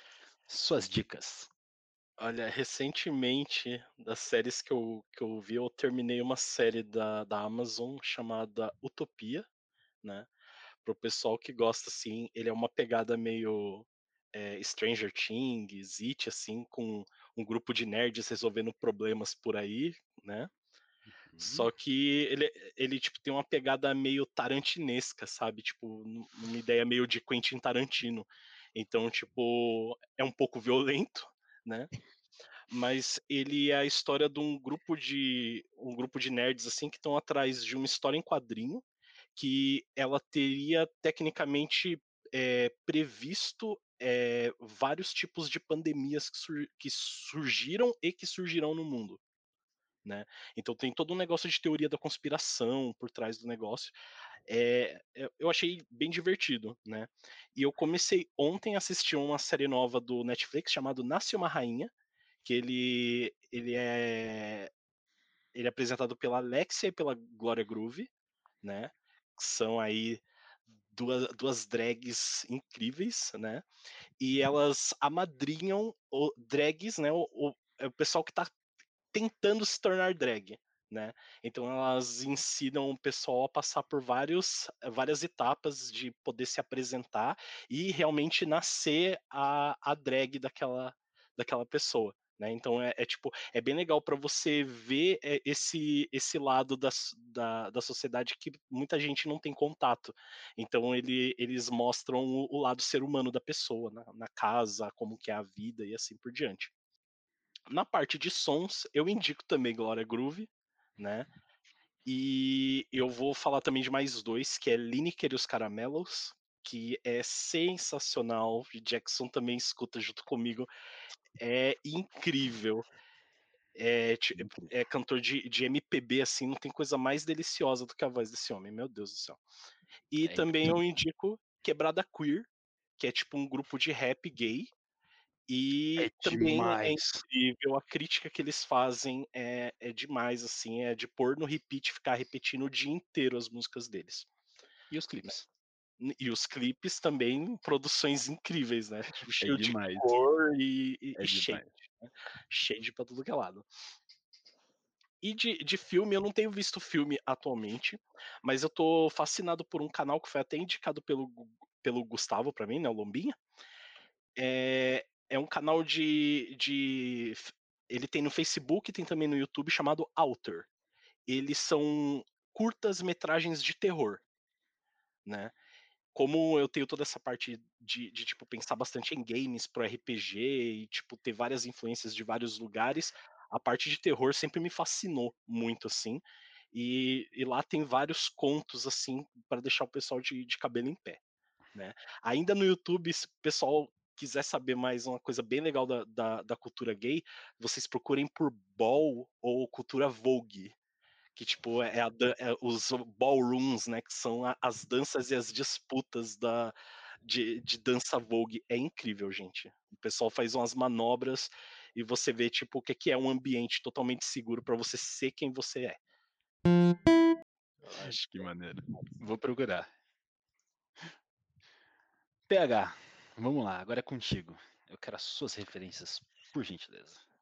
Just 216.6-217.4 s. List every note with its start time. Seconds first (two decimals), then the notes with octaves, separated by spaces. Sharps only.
216.65 F3
217.07 E4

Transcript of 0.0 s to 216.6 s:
Suas dicas. Olha, recentemente, das séries que eu, que eu vi, eu terminei uma série da, da Amazon chamada Utopia, né? Pro pessoal que gosta, assim, ele é uma pegada meio é, Stranger Things, It, assim, com um grupo de nerds resolvendo problemas por aí, né? Uhum. Só que ele, ele, tipo, tem uma pegada meio tarantinesca, sabe? Tipo, uma ideia meio de Quentin Tarantino. Então, tipo, é um pouco violento, né? Mas ele é a história de um grupo de um grupo de nerds assim que estão atrás de uma história em quadrinho que ela teria tecnicamente é, previsto é, vários tipos de pandemias que, sur que, surgiram e que surgirão no mundo. Né? Então tem todo um negócio de teoria da conspiração por trás do negócio. É, eu achei bem divertido, né? E eu comecei ontem a assistir uma série nova do Netflix chamado Nasce uma Rainha, que ele, ele é ele é apresentado pela Alexia e pela Glória Groove, né? Que são aí duas, duas drags incríveis, né? E elas amadrinham o drags, né? O, o, é o pessoal que tá tentando se tornar drag, né? Então elas ensinam o pessoal a passar por vários, várias etapas de poder se apresentar e realmente nascer a, a drag daquela, daquela pessoa. Né? Então é, é, tipo é bem legal para você ver eh, esse esse lado da, da, da, sociedade que muita gente não tem contato. Então ele, eles mostram o, o lado ser humano da pessoa na, na casa, como que é a vida e assim por diante. Na parte de sons, eu indico também Glória Groove, né? E eu vou falar também de mais dois, que é Lineker e os Caramelos, que é sensacional. Jackson também escuta junto comigo. É incrível. É, é cantor de, de MPB, assim, não tem coisa mais deliciosa do que a voz desse homem, meu Deus do céu. E é também incrível. eu indico Quebrada Queer, que é tipo um grupo de rap gay, e é também é incrível, a crítica que eles fazem é, é demais, assim, é de pôr no repeat, ficar repetindo o dia inteiro as músicas deles. E os clipes. E os clipes também, produções incríveis, né? Tipo, é cheio demais. de cor e, e, É e shade. Né? Shade pra tudo que é lado. E de, de filme, eu não tenho visto filme atualmente, mas eu tô fascinado por um canal que foi até indicado pelo, pelo Gustavo pra mim, né? O Lombinha. É, é um canal de, de. Ele tem no Facebook e tem também no YouTube chamado Alter. Eles são curtas metragens de terror. Né? Como eu tenho toda essa parte de, de tipo pensar bastante em games pro RPG e tipo ter várias influências de vários lugares, a parte de terror sempre me fascinou muito assim. E, e lá tem vários contos assim para deixar o pessoal de, de cabelo em pé. Né? Ainda no YouTube, se o pessoal quiser saber mais uma coisa bem legal da, da, da cultura gay, vocês procurem por ball ou cultura vogue. Que, tipo, é, a, é os ballrooms, né? Que são a, as danças e as disputas da, de, de dança vogue. É incrível, gente. O pessoal faz umas manobras e você vê, tipo, o que, que é um ambiente totalmente seguro para você ser quem você é.